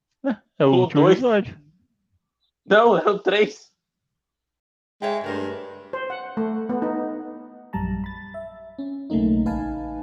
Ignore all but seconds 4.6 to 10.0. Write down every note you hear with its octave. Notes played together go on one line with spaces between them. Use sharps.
G#3 C#5 E5 G5
G2 A3 A#4 C5
C5
F#5
A3
B3
D#4
A#1 F#2 G3 A5 A#5
B5 A6
E5
C#4
B1 C#3 A3 A#3 D#4
A1 D#4 B4 F5 G#5 A5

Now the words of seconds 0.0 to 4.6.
É o Pulou último dois. episódio. Não, é o 3.